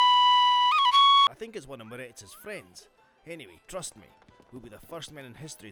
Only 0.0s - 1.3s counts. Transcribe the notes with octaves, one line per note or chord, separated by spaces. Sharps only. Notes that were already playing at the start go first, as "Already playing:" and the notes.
Already playing: B5
D#6
C#6
B5
C#6